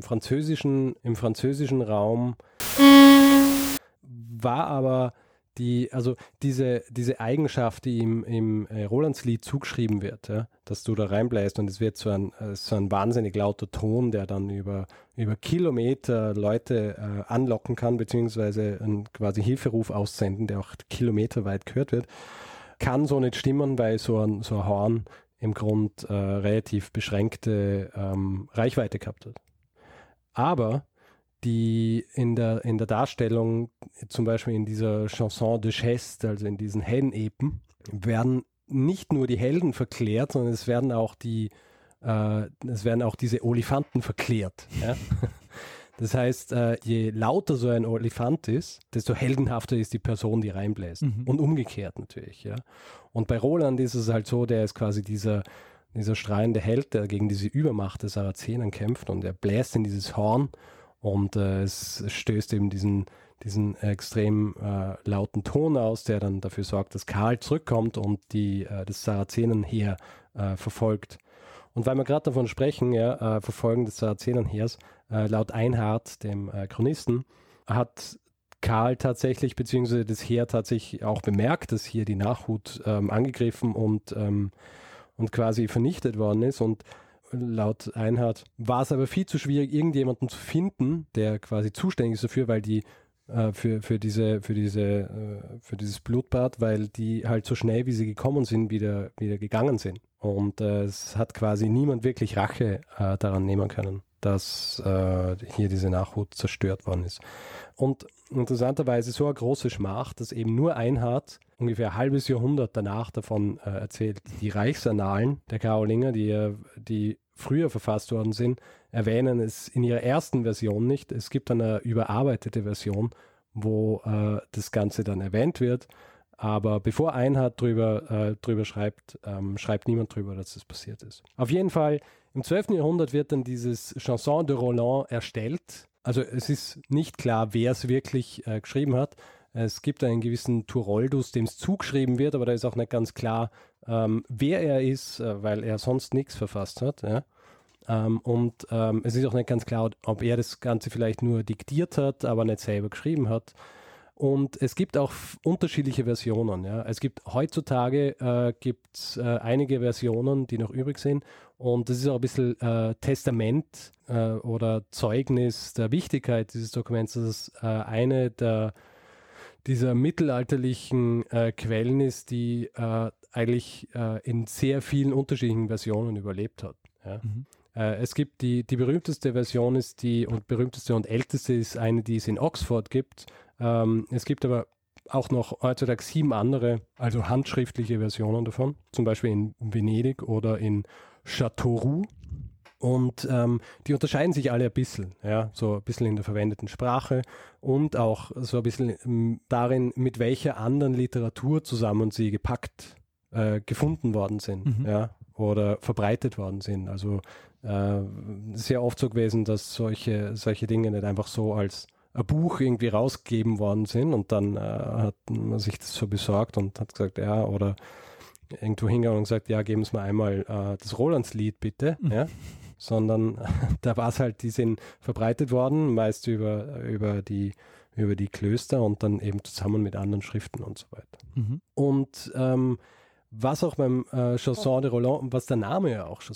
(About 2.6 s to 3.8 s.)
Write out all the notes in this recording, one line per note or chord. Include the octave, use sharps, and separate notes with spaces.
C#4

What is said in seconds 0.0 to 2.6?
französischen, im französischen Raum,